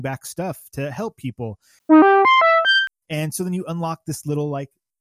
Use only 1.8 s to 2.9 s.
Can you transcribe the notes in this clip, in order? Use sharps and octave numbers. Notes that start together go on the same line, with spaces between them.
D#4
G4
C6
E5
G6